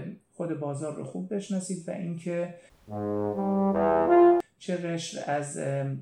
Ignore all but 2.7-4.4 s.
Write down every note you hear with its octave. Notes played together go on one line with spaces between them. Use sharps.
G#2
G3
E2
F4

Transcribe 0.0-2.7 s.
خود بازار رو خوب بشناسید و اینکه